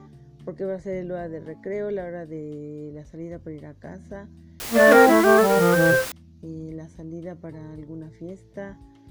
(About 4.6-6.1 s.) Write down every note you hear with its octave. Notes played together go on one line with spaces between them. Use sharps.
A#3
A3 D5
D4
C4 A#4
A3 E4
A3 G4
G3 A4
A#4
F3
E3 C5
C3